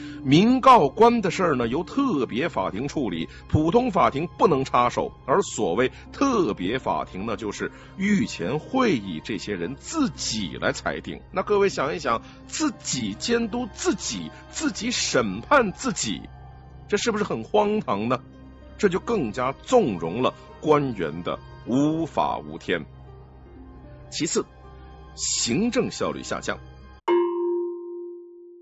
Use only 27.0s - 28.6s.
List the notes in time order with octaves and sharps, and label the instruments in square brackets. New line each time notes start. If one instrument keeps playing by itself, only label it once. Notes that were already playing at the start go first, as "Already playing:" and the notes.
[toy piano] F4 G4 A#5 C6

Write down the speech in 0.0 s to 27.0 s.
民告官的事儿呢由特别法庭处理，普通法庭不能插手。而所谓特别法庭呢，就是御前会议这些人自己来裁定。那各位想一想，自己监督自己，自己审判自己，这是不是很荒唐呢？这就更加纵容了官员的无法无天。其次，行政效率下降。